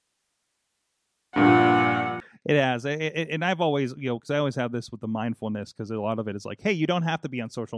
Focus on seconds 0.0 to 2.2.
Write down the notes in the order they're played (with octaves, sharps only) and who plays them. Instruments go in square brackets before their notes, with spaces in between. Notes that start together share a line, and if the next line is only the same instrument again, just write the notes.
[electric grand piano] G2 A#2 [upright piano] F3 D4 [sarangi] F#5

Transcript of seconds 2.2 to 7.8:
it has. A- a- and i've always you know because i always have this with the mindfulness because a lot of it is like hey you don't have to be on social